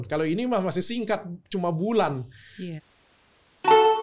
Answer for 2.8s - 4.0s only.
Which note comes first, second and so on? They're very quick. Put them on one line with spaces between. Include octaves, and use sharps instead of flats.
F#4 A5 A4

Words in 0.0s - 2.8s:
Kalau ini mah masih singkat cuma bulan. Iya.